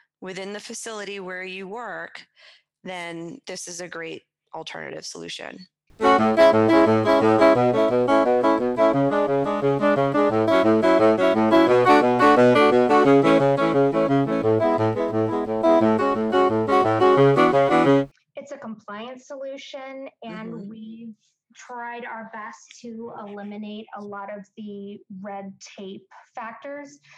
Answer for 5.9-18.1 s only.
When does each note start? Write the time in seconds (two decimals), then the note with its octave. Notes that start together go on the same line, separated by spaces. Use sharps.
6.00 A3 C#4 F#4
6.18 A2
6.35 G#3 C#4 E4
6.52 A2
6.69 G#3 C#4 E4
6.86 A2
7.03 G#3 C#4 E4
7.20 A2
7.38 G#3 C#4 E4
7.55 B2
7.72 A3 C#4 E4
7.89 B2
8.06 A3 C#4 E4
8.24 B2
8.41 A3 C#4 E4
8.58 B2
8.75 A3 C#4 E4
8.93 C#3
9.10 G#3 D4
9.27 C#3
9.44 G#3 D4
9.61 C#3
9.78 G#3 D4
9.95 C#3
10.13 G#3 D4
10.30 A2
10.47 F#3 C#4 E4
10.64 A2
10.81 F#3 C#4 E4
10.99 A2
11.16 F#3 C#4 E4
11.33 A2
11.50 F#3 C#4 E4
11.67 B2
11.85 A3 D4 F#4
12.01 B2
12.19 A3 D4 F#4
12.37 B2
12.53 A3 D4 F#4
12.70 B2
12.88 A3 D4 F#4
13.04 C#3
13.22 E3 A3 C#4
13.39 C#3
13.56 E3 A3 C#4
13.73 C#3
13.91 E3 A3 C#4
14.08 C#3
14.25 E3 A3 C#4
14.42 A2
14.59 G#3 B3 E4
14.77 A2
14.94 G#3 B3 E4
15.11 A2
15.28 G#3 B3 E4
15.46 A2
15.63 G#3 B3 E4
15.80 A2
15.97 G#3 C#4 F#4
16.14 A2
16.31 G#3 C#4 F#4
16.49 A2
16.66 G#3 C#4 F#4
16.83 A2
17.00 G#3 C#4 F#4
17.17 C#3
17.34 E3 B3 D4 F#4
17.52 C#3
17.69 E3 B3 D4 F#4
17.85 C#3